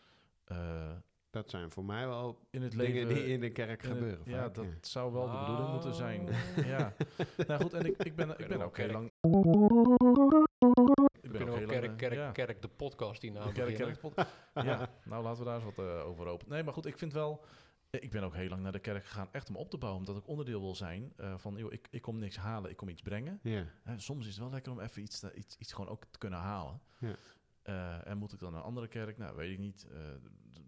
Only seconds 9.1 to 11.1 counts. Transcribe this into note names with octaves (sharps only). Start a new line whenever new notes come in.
E3
G3
E3
G#3
A#3
B3
B3
C#4
D#4
B3
B3
C#4
C#4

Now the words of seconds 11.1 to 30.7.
Ik ben kunnen ook kerk, lang, kerk, ja. kerk, de podcast die nou Kerk, kerk, pod- ja, nou laten we daar eens wat eh, over open. Nee, maar goed, ik vind wel... Ik ben ook heel lang naar de kerk gegaan, echt om op te bouwen. Omdat ik onderdeel wil zijn eh, van... Joh, ik, ik kom niks halen, ik kom iets brengen. Ja, En soms is het wel lekker om even iets, te- iets, iets gewoon ook te kunnen halen. Ja. Eh, en moet ik dan naar een andere kerk? Nou, weet ik niet.